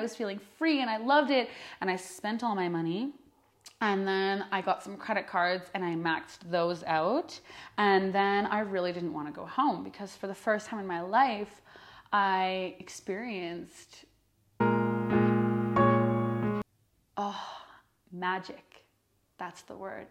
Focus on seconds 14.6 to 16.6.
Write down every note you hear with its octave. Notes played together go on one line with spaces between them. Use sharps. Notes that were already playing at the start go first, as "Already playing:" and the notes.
Already playing: A#2 G#3 A#4 A#5
A#2 G#3
A#2 G#3 C#5 C#6
G#3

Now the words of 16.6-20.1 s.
oh, magic. That's the word.